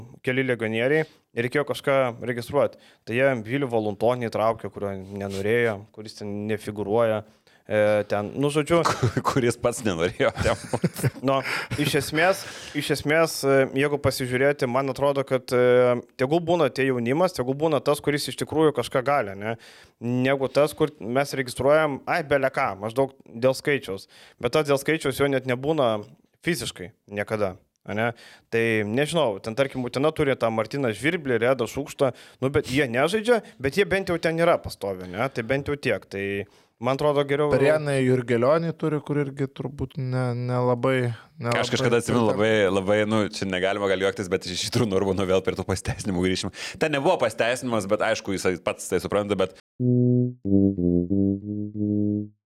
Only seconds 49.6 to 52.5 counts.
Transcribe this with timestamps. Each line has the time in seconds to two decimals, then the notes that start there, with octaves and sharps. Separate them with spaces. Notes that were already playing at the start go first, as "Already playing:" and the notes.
49.80 B2
50.45 G2
50.77 F2
51.10 G2
51.42 G#2
51.75 G#2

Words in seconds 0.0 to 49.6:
keli legionieriai reikėjo kažką registruoti. Tai jie Vilių Voluntonį įtraukė, kurio nenorėjo, kuris ten nefigūruoja. E, ten, nu, žodžiu, Kuris pats nenorėjo. Nu, iš esmės, iš esmės, e, jeigu pasižiūrėti, man atrodo, kad e, tegul būna tie jaunimas, tegul būna tas, kuris iš tikrųjų kažką gali, ne? negu tas, kur mes registruojam, ai, beleką, maždaug dėl skaičiaus. Bet tas dėl skaičiaus jo net nebūna fiziškai niekada. Ne? Tai nežinau, ten tarkim, Utina turi tą Martiną Žvirblį, Redą Šūkštą, nu bet jie nežaidžia, bet jie bent jau ten yra pastovi, ne? tai bent jau tiek. Tai man atrodo geriau. Prienai Jurgelionį turi, kur irgi turbūt nelabai. Ne, ne Aš kažkada atsimenu labai, labai, nu, čia negalima gal juoktis, bet iš šitų Nurbano vėl prie tų pasteisinimų grįžim. Ten nebuvo pasteisinimas, bet aišku, jis pats tai supranta, bet